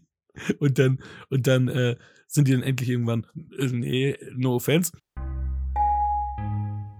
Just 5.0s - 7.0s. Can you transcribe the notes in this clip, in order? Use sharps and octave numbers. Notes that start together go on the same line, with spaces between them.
C2
G#5
G#2